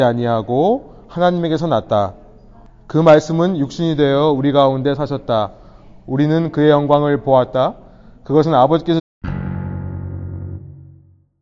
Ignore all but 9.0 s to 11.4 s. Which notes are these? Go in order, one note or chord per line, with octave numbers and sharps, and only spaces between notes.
F#1 E2